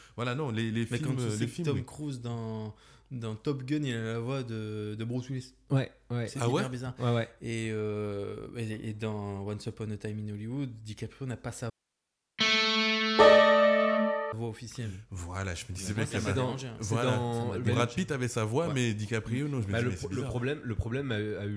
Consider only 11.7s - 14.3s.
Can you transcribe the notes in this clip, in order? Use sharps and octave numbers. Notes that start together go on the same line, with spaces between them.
A3
A4 D5 D#5